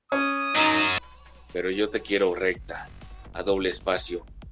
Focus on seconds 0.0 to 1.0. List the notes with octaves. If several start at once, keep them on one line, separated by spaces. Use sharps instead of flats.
C#4 D#6
F#2 F#3 D#4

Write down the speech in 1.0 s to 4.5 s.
Pero yo te quiero recta, a doble espacio